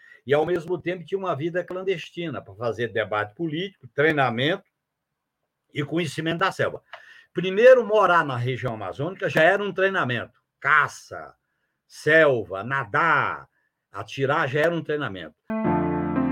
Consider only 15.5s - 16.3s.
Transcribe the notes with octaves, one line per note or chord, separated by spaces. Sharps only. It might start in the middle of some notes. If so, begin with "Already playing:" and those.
Already playing: A3
F2 D3 F3
C4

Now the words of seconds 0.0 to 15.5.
e ao mesmo tempo tinha uma vida clandestina para fazer debate político, treinamento e conhecimento da selva. Primeiro, morar na região amazônica já era um treinamento. Caça, selva, nadar, atirar já era um treinamento.